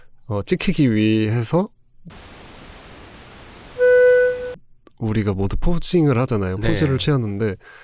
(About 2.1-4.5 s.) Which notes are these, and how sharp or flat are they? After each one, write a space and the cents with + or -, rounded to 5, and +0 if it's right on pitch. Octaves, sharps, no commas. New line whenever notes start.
B4 +10